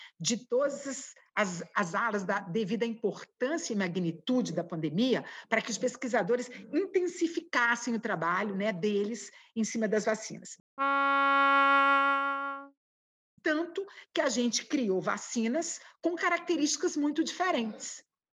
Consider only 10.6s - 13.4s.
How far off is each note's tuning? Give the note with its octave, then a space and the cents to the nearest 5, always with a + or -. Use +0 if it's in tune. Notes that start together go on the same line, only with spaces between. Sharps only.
C#4 +0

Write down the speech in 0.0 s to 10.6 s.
de todas as, as da devida importância e magnitude da pandemia para que os pesquisadores intensificassem o trabalho né, deles em cima das vacinas.